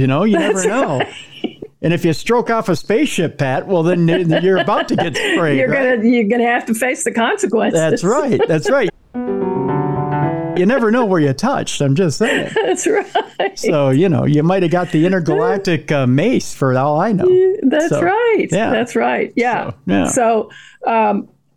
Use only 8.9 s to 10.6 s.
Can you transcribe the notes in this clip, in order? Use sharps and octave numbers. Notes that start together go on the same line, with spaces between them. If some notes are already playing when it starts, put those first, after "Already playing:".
B3
G3
F#3
C#3
D3
D3
D3
E3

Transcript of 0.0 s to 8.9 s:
You know, you That's never know. And if you stroke off a spaceship, Pat, well, then you're about to get sprayed. You're right? gonna you're gonna have to face the consequences. That's right. That's right.